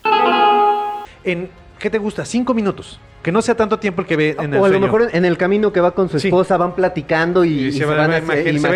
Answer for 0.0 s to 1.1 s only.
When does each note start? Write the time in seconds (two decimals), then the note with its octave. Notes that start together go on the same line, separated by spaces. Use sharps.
0.05 A4
0.12 G#4
0.19 B3
0.26 F4
0.32 G#4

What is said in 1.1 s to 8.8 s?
En, ¿qué te gusta? Cinco minutos. Que no sea tanto tiempo el que ve en el o a lo sueño. mejor en el camino que va con su Sí. esposa van platicando y, Y y se se, va- van se va imaginando.